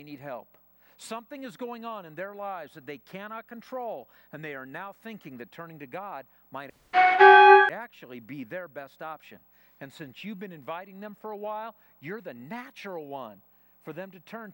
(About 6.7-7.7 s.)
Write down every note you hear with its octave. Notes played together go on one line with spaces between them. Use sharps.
F#5
G4 G#5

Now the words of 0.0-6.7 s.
need help. Something is going on in their lives that they cannot control, and they are now thinking that turning to God might